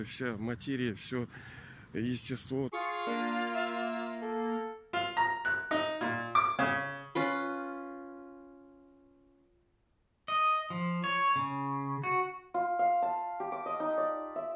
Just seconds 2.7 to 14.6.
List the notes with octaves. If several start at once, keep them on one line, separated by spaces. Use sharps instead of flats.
F4 G#4 C#6
A#3 D4
E5
A4
F4
A#5
F#6
D#4
A#2
D6
C#3
C#4 F4 B4
D#5
F3
C#5
C#3
F#4
F4
F5
A5
G4
D6
D#5
D#4
D5
E5